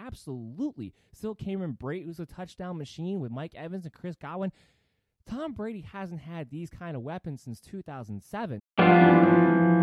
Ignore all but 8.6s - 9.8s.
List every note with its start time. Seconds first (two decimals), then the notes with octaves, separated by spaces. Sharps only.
8.78 F3 G3 B3 D4 F4
9.01 E3
9.23 F3
9.45 F3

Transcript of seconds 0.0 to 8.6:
Absolutely. Still cameron brate who's a touchdown machine with mike evans and chris godwin Tom Brady hasn't had these kind of weapons since 2007.